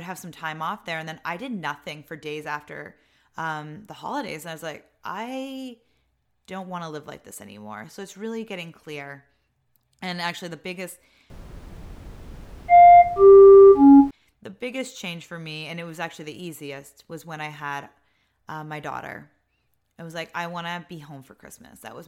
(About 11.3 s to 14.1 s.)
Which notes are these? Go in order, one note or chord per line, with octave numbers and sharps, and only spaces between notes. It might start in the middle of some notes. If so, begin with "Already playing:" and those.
F5
G4
C#4